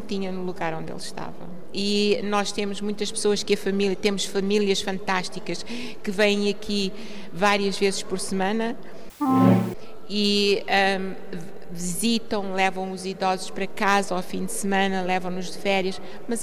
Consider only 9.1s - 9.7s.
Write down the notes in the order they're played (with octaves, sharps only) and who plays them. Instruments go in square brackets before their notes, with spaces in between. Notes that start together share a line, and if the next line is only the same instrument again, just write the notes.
[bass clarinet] D4
[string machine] A#2 F#3 A3 [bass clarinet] C4